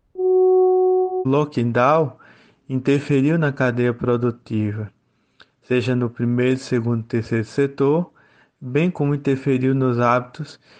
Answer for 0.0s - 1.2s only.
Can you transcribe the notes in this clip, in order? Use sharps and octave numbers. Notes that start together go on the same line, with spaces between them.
F#4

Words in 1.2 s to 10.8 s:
lockdown interferiu na cadeia produtiva, seja no primeiro, segundo e terceiro setor, bem como interferiu nos hábitos